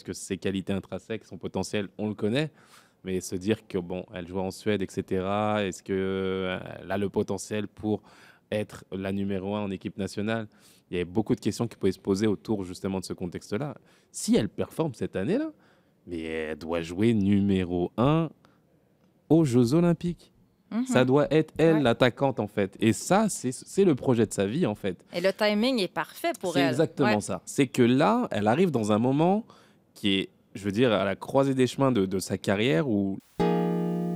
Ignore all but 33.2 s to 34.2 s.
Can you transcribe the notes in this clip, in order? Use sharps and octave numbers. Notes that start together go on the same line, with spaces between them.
F3 A#3 D#4 G#4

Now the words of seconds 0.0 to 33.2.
que ses qualités intrinsèques, son potentiel, on le connaît, mais se dire que, bon, elle joue en Suède, etc., est-ce qu'elle a le potentiel pour être la numéro un en équipe nationale il y avait beaucoup de questions qui pouvaient se poser autour justement de ce contexte-là. Si elle performe cette année-là, mais elle doit jouer numéro un aux Jeux Olympiques. Mhm. Ça doit être elle, Ouais. l'attaquante, en fait. Et ça, c'est c'est le projet de sa vie, en fait. Et le timing est parfait pour C'est elle. exactement Ouais. ça. C'est que là, elle arrive dans un moment qui est, je veux dire, à la croisée des chemins de, de sa carrière où